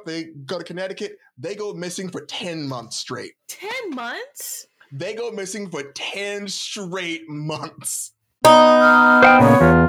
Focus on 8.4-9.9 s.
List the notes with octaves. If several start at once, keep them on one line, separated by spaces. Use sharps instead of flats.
B3 D#4
F6
C5 F#5 G5
A#2 C#3 C#5
E2 F4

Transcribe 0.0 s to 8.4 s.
They go to Connecticut. They go missing for ten months straight. Ten months? They go missing for ten straight months.